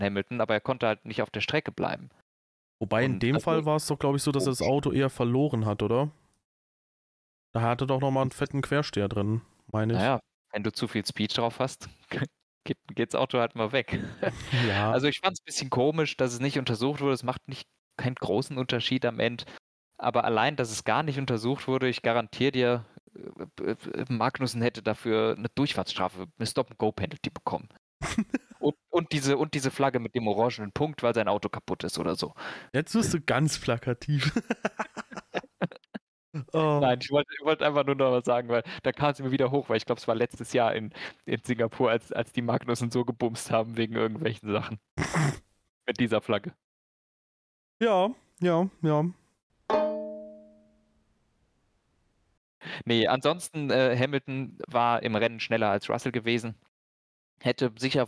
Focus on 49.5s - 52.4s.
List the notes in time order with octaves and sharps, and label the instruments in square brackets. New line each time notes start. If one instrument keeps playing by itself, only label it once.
[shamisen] A3 D#4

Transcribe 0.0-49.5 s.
Hamilton, aber er konnte halt nicht auf der Strecke bleiben. Wobei Und in dem also, Fall war es doch, glaube ich, so, dass er das Auto eher verloren hat, oder? Da hatte doch nochmal einen fetten Quersteher drin, meine ich. Naja, wenn du zu viel Speed drauf hast, geht, geht's Auto halt mal weg. Ja. Also ich fand es ein bisschen komisch, dass es nicht untersucht wurde. Es macht nicht keinen großen Unterschied am Ende. Aber allein, dass es gar nicht untersucht wurde, ich garantiere dir, Magnussen hätte dafür eine Durchfahrtsstrafe, eine Stop-and-Go-Penalty bekommen. und, und, diese, und diese Flagge mit dem orangenen Punkt, weil sein Auto kaputt ist oder so. Jetzt wirst du ganz plakativ. oh. Nein, ich wollte, ich wollte einfach nur noch was sagen, weil da kam es mir wieder hoch, weil ich glaube, es war letztes Jahr in, in Singapur, als, als die Magnussen so gebumst haben wegen irgendwelchen Sachen. mit dieser Flagge. Ja, ja, ja.